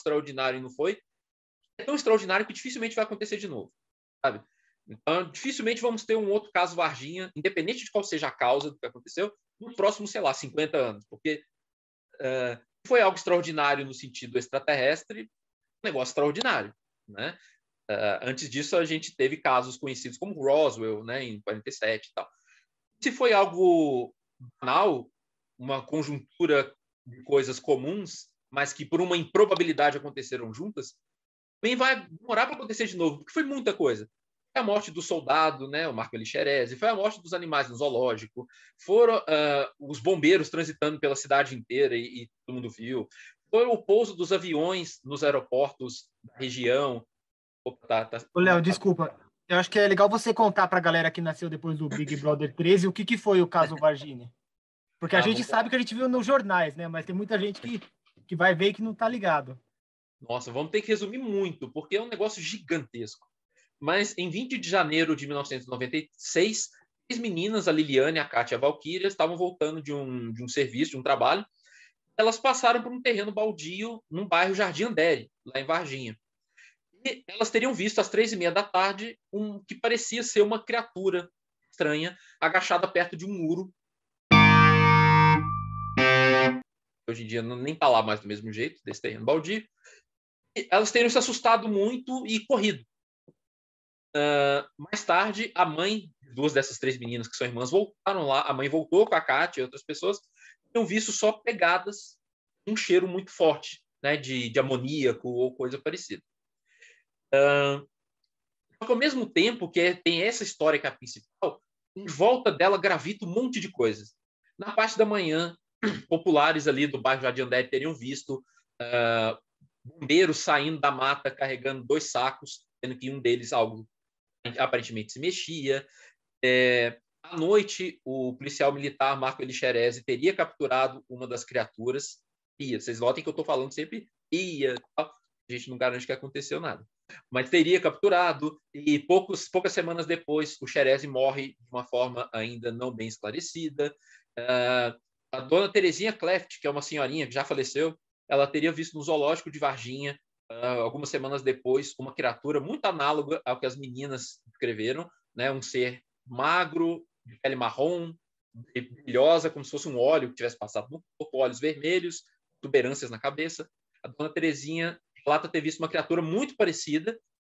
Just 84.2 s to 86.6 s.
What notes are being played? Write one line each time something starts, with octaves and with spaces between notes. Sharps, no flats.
G#1 D#3 D6
C4 G4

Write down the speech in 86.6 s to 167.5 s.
Hoje em dia não, nem está lá mais do mesmo jeito, desse terreno baldio. E elas teriam se assustado muito e corrido. Uh, mais tarde, a mãe, duas dessas três meninas que são irmãs, voltaram lá. A mãe voltou com a Kátia e outras pessoas, tinham visto só pegadas, um cheiro muito forte, né, de, de amoníaco ou coisa parecida. Uh, só que ao mesmo tempo que tem essa história que é a principal, em volta dela gravita um monte de coisas. Na parte da manhã, populares ali do bairro Jardim André teriam visto uh, bombeiros saindo da mata carregando dois sacos, sendo que um deles algo aparentemente se mexia. É, à noite, o policial militar Marco Elixerese teria capturado uma das criaturas. Ia, vocês notem que eu estou falando sempre ia, a gente não garante que aconteceu nada. Mas teria capturado, e poucos, poucas semanas depois, o Xerese morre de uma forma ainda não bem esclarecida. Uh, a dona Terezinha Cleft, que é uma senhorinha que já faleceu, ela teria visto no zoológico de Varginha algumas semanas depois, uma criatura muito análoga ao que as meninas escreveram, né? um ser magro, de pele marrom, brilhosa, como se fosse um óleo que tivesse passado no corpo, olhos vermelhos, tuberâncias na cabeça. A dona Terezinha relata ter visto uma criatura muito parecida